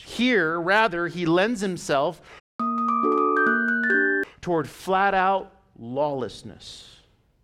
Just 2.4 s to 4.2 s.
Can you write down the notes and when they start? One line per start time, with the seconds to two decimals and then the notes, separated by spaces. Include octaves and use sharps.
2.59 A#3 D#6
2.78 D#6
2.88 D6
3.03 D4 F#4 A4
3.12 D6
3.18 D#6
3.37 G6
3.46 A#3 F#6
3.68 F#6
3.84 A6
3.90 D4 G4 G6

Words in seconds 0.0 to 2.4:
Here, rather, he lends himself